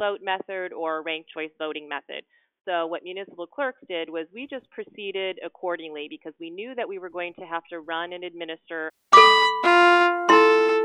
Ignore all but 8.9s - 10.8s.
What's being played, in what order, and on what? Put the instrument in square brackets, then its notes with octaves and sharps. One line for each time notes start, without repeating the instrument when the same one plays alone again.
[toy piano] A4 D6 [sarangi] B5
[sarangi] F4
[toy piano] E4 C6 [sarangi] A4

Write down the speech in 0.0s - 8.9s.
vote method or a ranked choice voting method. So, what municipal clerks did was we just proceeded accordingly because we knew that we were going to have to run and administer